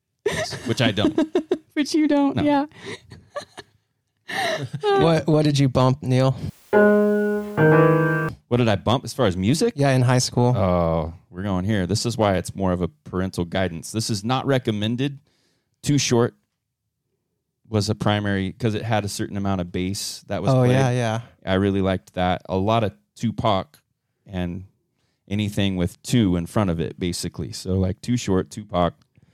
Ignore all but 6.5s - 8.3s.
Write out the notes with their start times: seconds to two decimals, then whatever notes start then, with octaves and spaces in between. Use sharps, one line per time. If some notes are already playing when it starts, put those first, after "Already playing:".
6.73 G#3
7.58 D#3
7.72 E3